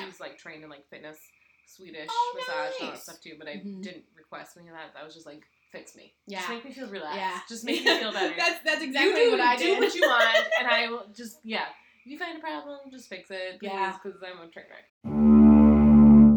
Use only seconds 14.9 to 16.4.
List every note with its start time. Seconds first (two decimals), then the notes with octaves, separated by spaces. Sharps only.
15.06 D2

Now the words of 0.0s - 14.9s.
she was like trained in like fitness, Swedish Oh, massage, and all that stuff too. But I Mhm. didn't request any of that. I was just like, fix me. Yeah. Just make me feel relaxed. yeah. Just make me feel better. that's that's exactly do, what I do did. what you want, and I will just yeah. If you find a problem, just fix it. Please, Yeah. Because I'm a train wreck.